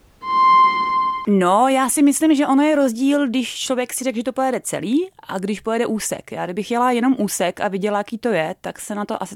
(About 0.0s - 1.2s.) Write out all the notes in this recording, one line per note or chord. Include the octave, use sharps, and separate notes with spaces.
C6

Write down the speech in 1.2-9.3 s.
No, já si myslím, že ono je rozdíl, když člověk si řekne, že to pojede celý a když pojede úsek. Já kdybych jela jenom úsek a viděla, jaký to je, tak se na to asi